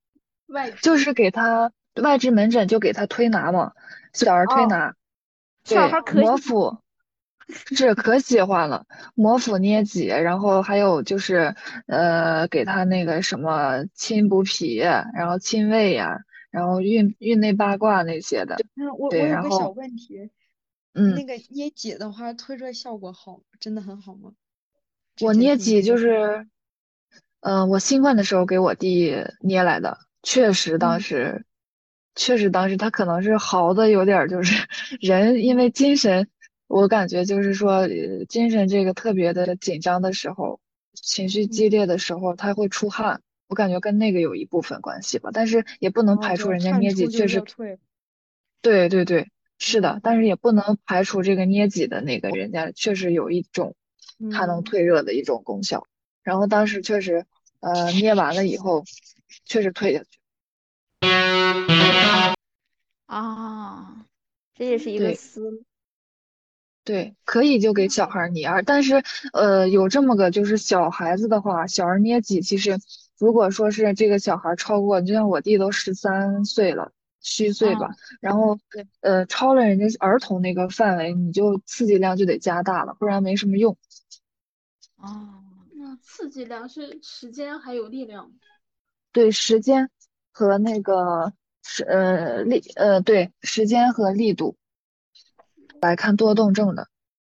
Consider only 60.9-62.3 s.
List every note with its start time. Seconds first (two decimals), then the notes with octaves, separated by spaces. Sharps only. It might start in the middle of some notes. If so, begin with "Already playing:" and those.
61.03 F#3
61.69 E3
61.80 F#3
61.92 F#3
62.02 G#3
62.13 F#3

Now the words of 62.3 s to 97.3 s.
啊，这也是一个思路。对，可以就给小孩捏，但是呃，有这么个就是小孩子的话，小儿捏脊其实。如果说是这个小孩超过，就像我弟都十三岁了，虚岁吧，然后呃超了人家儿童那个范围，你就刺激量就得加大了，不然没什么用。哦，那刺激量是时间还有力量？对，时间和那个是呃力呃对时间和力度来看多动症的。